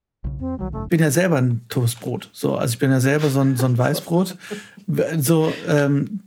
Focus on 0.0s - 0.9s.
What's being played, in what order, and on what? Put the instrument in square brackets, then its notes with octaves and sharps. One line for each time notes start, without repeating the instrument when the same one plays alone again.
[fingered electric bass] B1 C#3
[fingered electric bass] F2 [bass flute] C4
[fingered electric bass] B1 D#3 G3 [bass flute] F#3
[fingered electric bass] G#1 F#2 C#3 [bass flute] A3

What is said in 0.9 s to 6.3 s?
bin ja selber ein Toastbrot. So, also ich bin ja selber so ein, so ein Weißbrot, so ähm,